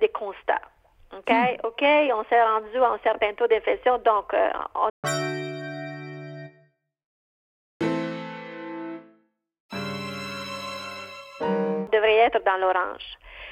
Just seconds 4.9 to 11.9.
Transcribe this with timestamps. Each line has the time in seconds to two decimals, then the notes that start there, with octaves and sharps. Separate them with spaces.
5.04 D3 F#4 E5 G6 A#6 D7
7.81 E3 A3 C4
9.73 G2 C#3 C#5 C6 E6
11.40 D#3 F#3 G3 C#4 B4 A#5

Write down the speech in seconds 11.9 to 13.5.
devrait être dans l'orange.